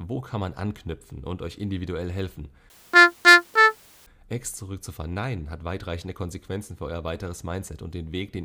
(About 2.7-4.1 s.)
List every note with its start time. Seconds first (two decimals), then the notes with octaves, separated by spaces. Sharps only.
2.95 F4
3.26 F4
3.57 A4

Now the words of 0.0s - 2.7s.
Wo kann man anknüpfen und euch individuell helfen?